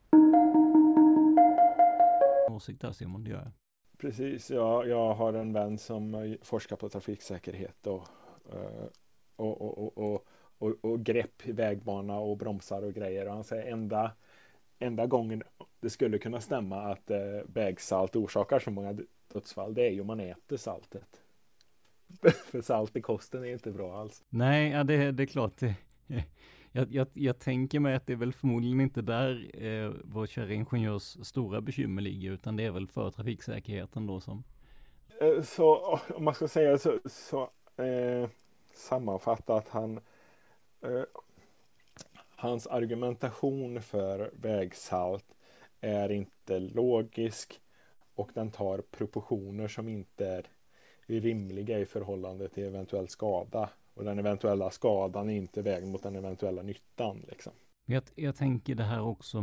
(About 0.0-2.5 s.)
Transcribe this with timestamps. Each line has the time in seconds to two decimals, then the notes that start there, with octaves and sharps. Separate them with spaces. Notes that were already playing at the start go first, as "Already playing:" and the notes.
0.13 D#4
0.33 F5
0.54 D#4
0.75 D#4
0.97 D#4
1.16 D#4
1.37 F5
1.58 F5
1.79 F5
2.00 F5
2.21 C#5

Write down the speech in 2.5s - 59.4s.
åsikt där Simon, det gör jag. Precis, ja, jag har en vän som eh, forskar på trafiksäkerhet eh, och, och, och, och, och, och grepp i vägbana och bromsar och grejer. Och han säger enda, enda gången det skulle kunna stämma att eh, vägsalt orsakar så många dödsfall, det är ju om man äter saltet. För salt i kosten är inte bra alls. Nej, ja, det, det är klart. Det, jag, jag, jag, tänker mig att det är väl förmodligen inte där eh, vår kära ingenjörs stora bekymmer ligger, utan det är väl för trafiksäkerheten då som... Eh, så om man ska säga så, så eh, sammanfatta att han eh, hans argumentation för vägsalt är inte logisk och den tar proportioner som inte är rimliga i förhållande till eventuell skada. Och den eventuella skadan är inte väg mot den eventuella nyttan. Liksom. Jag, jag tänker det här också